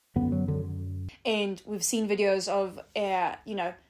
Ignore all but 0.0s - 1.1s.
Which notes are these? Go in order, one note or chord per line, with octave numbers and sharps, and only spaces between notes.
F#2 D3 B3
F#3
D3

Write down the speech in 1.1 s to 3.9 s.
And we've seen videos of uh, you know